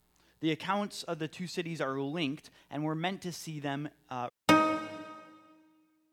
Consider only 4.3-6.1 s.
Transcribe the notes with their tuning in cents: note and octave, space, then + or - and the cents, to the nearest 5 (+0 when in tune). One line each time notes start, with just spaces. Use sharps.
D#4 +15